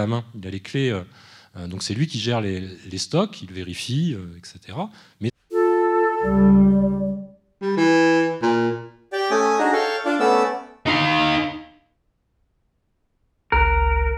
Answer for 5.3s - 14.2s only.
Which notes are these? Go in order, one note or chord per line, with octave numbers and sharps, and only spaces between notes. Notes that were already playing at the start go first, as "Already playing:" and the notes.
F4 A4
C#2 G3 D5
G3
E3
A#2
G4 D5 G5
A3 C#4 G#5 D#6
D4 D#4 F#4 G#4 A#5
A4 C#5 F5 G5
D4 F4 D5
A3 B3 C#4 D5 E6
D#4 F5
G1 C#2 A#4 F#6